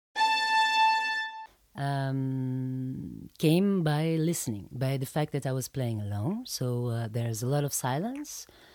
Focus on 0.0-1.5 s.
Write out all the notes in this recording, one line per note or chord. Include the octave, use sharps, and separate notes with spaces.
A5